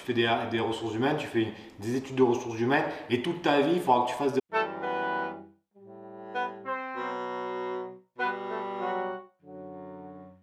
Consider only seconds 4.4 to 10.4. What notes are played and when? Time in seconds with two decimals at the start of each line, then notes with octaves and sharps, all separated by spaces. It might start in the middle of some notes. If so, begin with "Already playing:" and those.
4.51 F#2 E3 G3 A3 A4
4.81 B3 B4
5.74 A2 G3
6.34 B3 B4
6.65 C4 C5
6.95 B2 F#3
8.18 B2 G3 B3 B4
8.48 A3 A4
8.79 F#3 F#4
9.41 F#2 D3 F#3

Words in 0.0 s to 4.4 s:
fais des, ressources humaines, tu fais des études de ressources humaines et toute ta vie, il faudra que tu fasses des